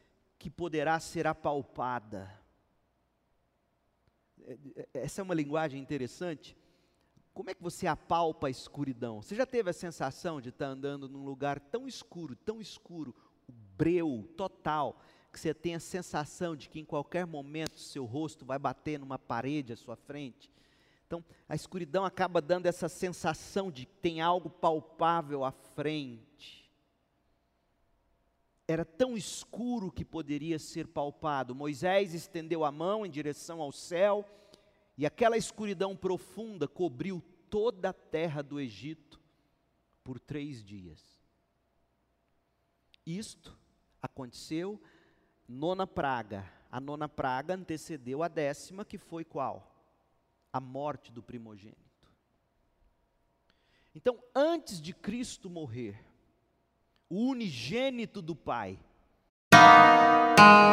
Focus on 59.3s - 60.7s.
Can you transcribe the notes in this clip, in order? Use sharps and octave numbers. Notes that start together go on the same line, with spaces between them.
A#3 B3 D#4
G#3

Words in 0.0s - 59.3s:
que poderá ser apalpada. É, é, essa é uma linguagem interessante. Como é que você apalpa a escuridão? Você já teve a sensação de estar andando num lugar tão escuro, tão escuro, breu total, que você tem a sensação de que em qualquer momento seu rosto vai bater numa parede à sua frente. Então, a escuridão acaba dando essa sensação de que tem algo palpável à frente. Era tão escuro que poderia ser palpado. Moisés estendeu a mão em direção ao céu, e aquela escuridão profunda cobriu toda a terra do Egito por três dias. Isto aconteceu nona praga. A nona praga antecedeu a décima, que foi qual? A morte do primogênito. Então, antes de Cristo morrer, o unigênito do Pai,